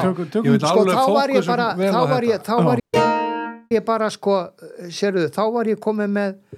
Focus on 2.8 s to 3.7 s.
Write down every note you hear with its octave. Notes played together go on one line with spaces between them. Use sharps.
A#3 D#4 A#4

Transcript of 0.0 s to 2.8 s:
tökum, tökum, Ég veit Sko, alveg þá var ég bara, þá var ég, þá var